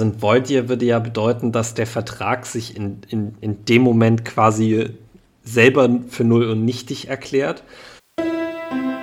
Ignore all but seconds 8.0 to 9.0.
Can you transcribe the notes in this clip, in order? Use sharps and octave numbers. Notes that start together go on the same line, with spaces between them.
E4
C4